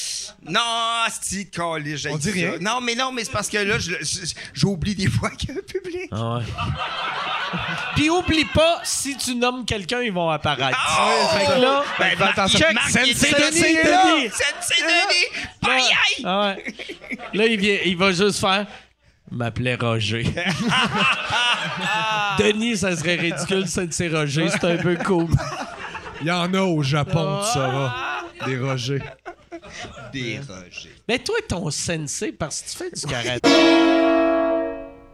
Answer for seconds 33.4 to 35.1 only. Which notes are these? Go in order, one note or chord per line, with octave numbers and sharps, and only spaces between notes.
A#3 C#4 E4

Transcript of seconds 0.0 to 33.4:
non, c'est calé, j'ai On dit rien. Non, mais non, mais c'est parce que là, j'oublie des fois qu'il y a un public. Ah ouais. Puis oublie pas, si tu nommes quelqu'un, ils vont apparaître. Oh! Fait que là, Ben, check, Sensei Denis Sensei est là. Denis. Sensei Denis! Aïe, aïe! Ah ouais. Là, il, vient, il va juste faire. M'appelait Roger. Denis, ça serait ridicule, c'est Roger. C'est un peu cool. Il y en a au Japon, tu sauras. Des rogers. Dérogé. Mais toi, ton sensei, parce que tu fais du karaté.